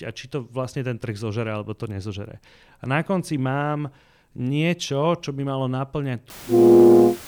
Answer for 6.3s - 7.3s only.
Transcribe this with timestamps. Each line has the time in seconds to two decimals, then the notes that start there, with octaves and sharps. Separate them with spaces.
6.49 A#2 G#3 B3 F4